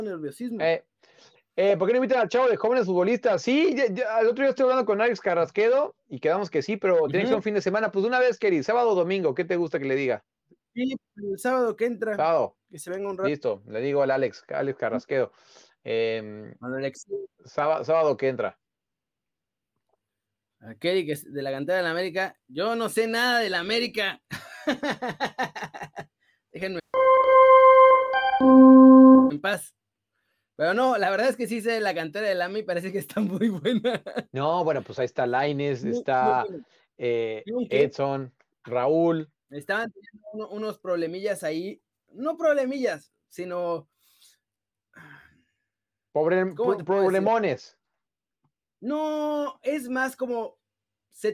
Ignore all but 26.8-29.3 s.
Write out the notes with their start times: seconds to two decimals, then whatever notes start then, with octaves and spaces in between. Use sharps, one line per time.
26.94 C5
27.24 C5
28.13 G5
28.40 C4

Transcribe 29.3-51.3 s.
en paz. Pero no, la verdad es que sí sé de la cantera del AMI, parece que está muy buena. No, bueno, pues ahí está Laines, está eh. Edson, Raúl. Estaban teniendo uno- unos problemillas ahí, no problemillas, sino Pobre, ¿Cómo te puedo problemones. no, es más como se